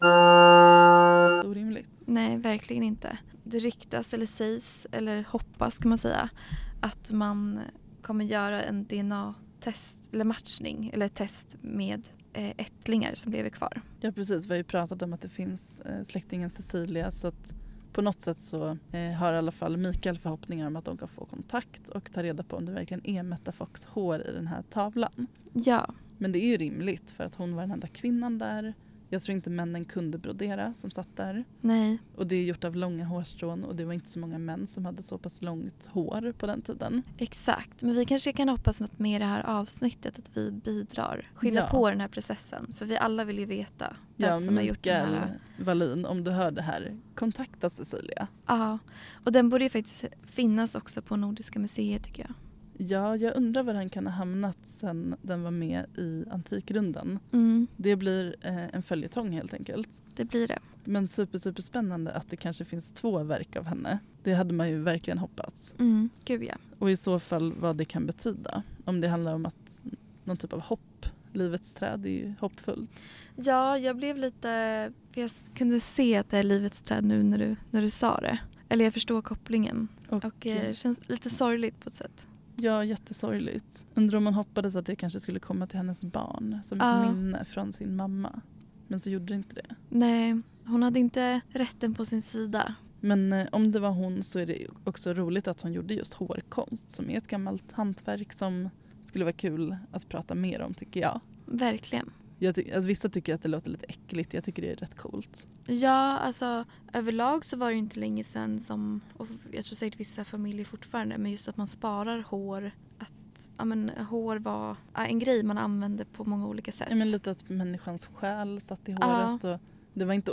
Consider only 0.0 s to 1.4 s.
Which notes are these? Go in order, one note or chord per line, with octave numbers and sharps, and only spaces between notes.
F3 F6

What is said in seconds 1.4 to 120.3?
orimligt. Nej, verkligen inte. Det ryktas eller sägs, eller hoppas kan man säga, att man kommer göra en DNA-test eller matchning eller test med eh, ättlingar som lever kvar. Ja precis, vi har ju pratat om att det finns eh, släktingen Cecilia så att på något sätt så eh, har i alla fall Mikael förhoppningar om att de kan få kontakt och ta reda på om det verkligen är Metta Fox hår i den här tavlan. Ja, Men det är ju rimligt för att hon var den enda kvinnan där. Jag tror inte männen kunde brodera som satt där. nej, Och det är gjort av långa hårstrån och det var inte så många män som hade så pass långt hår på den tiden. exakt. Men vi kanske kan hoppas att med det här avsnittet att vi bidrar. Skynda Ja. på den här processen. För vi alla vill ju veta vem Ja, som har gjort den här. Wallin, om du hör det här, kontakta Cecilia. Ja, och den borde ju faktiskt finnas också på Nordiska museet tycker jag. Ja, jag undrar var den kan ha hamnat sen den var med i Antikrundan. Mm, Det blir eh, en följetong helt enkelt. det blir det. Men super, super spännande att det kanske finns två verk av henne. Det hade man ju verkligen hoppats. Mm, gud ja. Och i så fall vad det kan betyda. Om det handlar om att någon typ av hopp. Livets träd är ju hoppfullt. Ja, jag blev lite... Jag kunde se att det är livets träd nu när du, när du sa det. Eller jag förstår kopplingen. Och, Och eh, det känns lite sorgligt på ett sätt. Ja, jättesorgligt. Undrar om man hoppades att det kanske skulle komma till hennes barn som ett Ja. minne från sin mamma. Men så gjorde det inte det. Nej, hon hade inte rätten på sin sida. Men eh, om det var hon så är det också roligt att hon gjorde just hårkonst som är ett gammalt hantverk som skulle vara kul att prata mer om tycker jag. Verkligen. Jag ty- alltså, vissa tycker att det låter lite äckligt, jag tycker det är rätt coolt. Ja, alltså överlag så var det ju inte länge sedan som, och jag tror säkert vissa familjer fortfarande, men just att man sparar hår, att ja, men, hår var en grej man använde på många olika sätt. Ja, men lite att människans själ satt i Ja. håret. Och det var inte